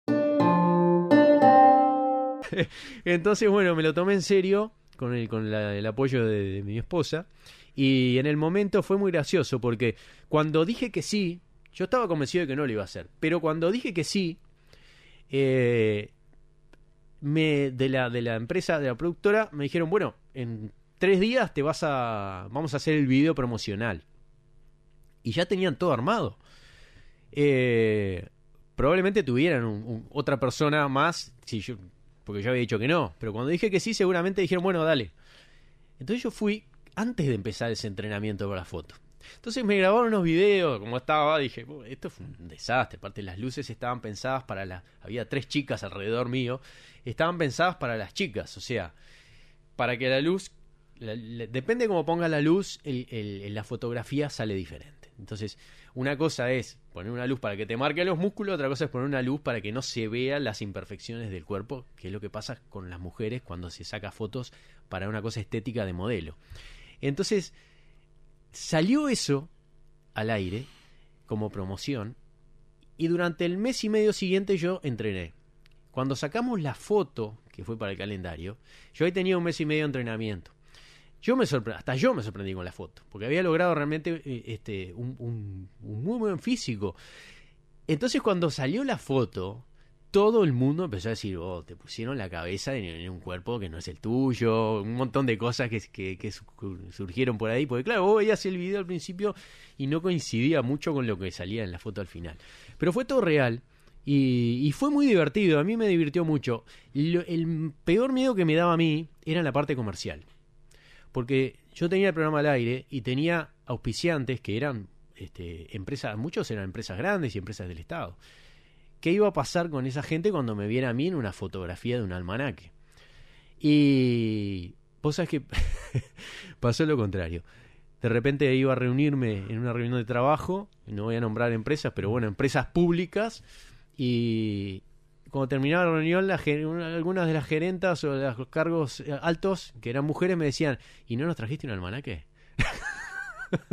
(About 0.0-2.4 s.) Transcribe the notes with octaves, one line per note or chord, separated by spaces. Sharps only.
D4
F3
D4
C4